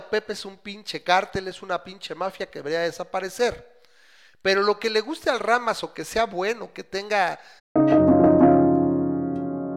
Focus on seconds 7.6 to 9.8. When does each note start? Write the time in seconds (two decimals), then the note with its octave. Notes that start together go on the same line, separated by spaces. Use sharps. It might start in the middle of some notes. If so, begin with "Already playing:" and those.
7.76 C#3 D#4
7.92 D#4
7.98 F#2
8.08 C#4 F4
8.19 F3 D#4
8.40 C#3 C#4 F4